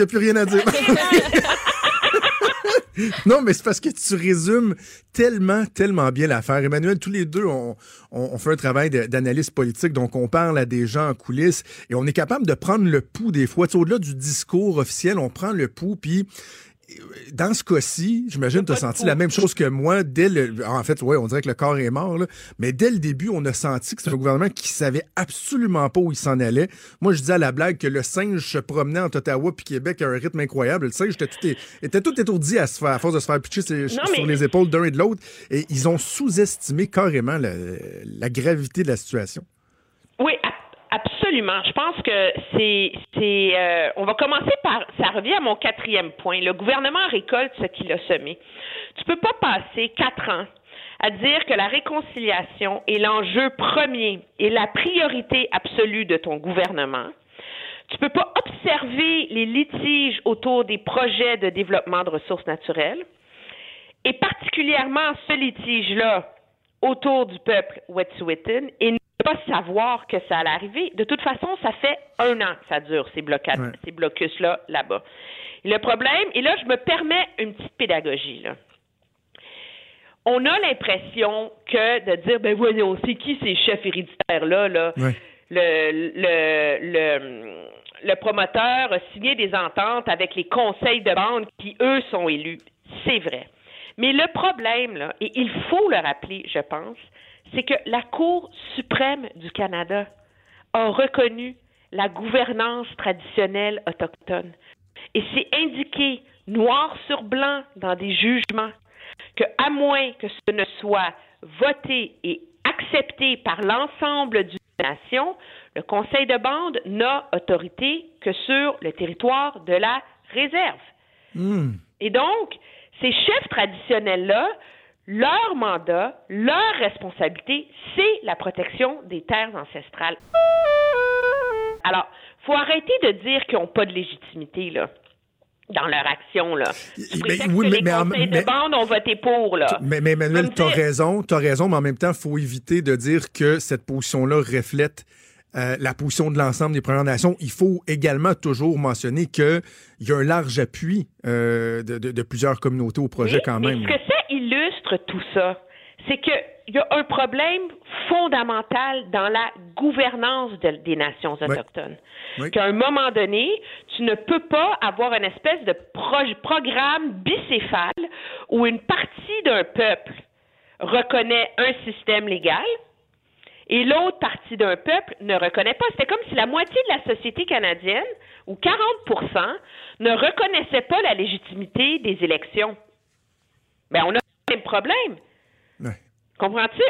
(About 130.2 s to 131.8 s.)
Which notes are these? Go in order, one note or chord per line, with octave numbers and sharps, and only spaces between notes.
E5
D5
B4
B4
C#5
B4
A4